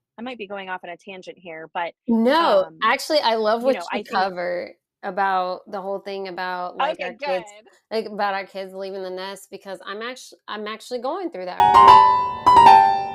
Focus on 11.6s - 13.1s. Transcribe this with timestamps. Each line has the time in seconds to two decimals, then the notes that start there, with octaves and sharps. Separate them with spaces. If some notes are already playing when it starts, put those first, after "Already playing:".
Already playing: F#5 G#5 A#5
11.74 A#5 C6
11.88 A5 B5
12.46 B5
12.56 A#5
12.66 G5 A5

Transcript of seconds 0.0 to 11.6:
i might be going off on a tangent here but No, um, actually, I love you what know, you I think- about the whole thing about like okay our good kids, like about our kids leaving the nest because I'm actually I'm actually going through that